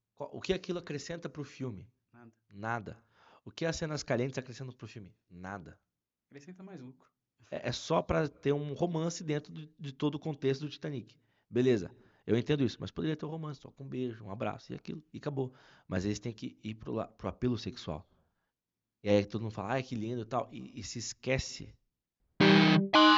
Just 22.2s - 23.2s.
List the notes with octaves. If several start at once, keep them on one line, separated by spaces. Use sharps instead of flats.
E3 G3 D#4
D#4 G#5 C6 D6 F#6